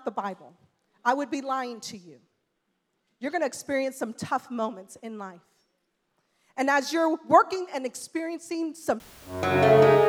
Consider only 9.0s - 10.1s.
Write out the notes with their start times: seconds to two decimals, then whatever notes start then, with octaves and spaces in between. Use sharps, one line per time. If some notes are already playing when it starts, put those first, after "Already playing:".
9.23 F#2
9.43 F#3
9.49 C#3
9.62 A3
9.76 D#4
9.82 G#3